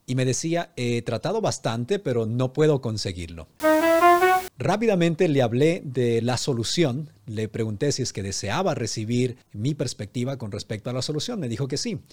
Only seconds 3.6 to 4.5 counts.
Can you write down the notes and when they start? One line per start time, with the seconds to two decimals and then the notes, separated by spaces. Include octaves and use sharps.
3.63 D#4
3.81 E4
4.01 F4
4.21 F#4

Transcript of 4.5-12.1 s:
Rápidamente le hablé de la solución, le pregunté si es que deseaba recibir mi perspectiva con respecto a la solución, me dijo que sí.